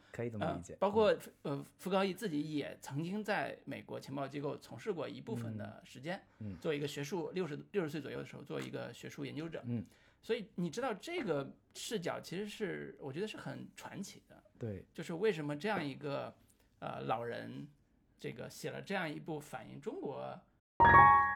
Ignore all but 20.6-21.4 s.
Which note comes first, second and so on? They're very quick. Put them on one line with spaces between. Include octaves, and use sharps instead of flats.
A#5 G#6 A#6 C#6 G#5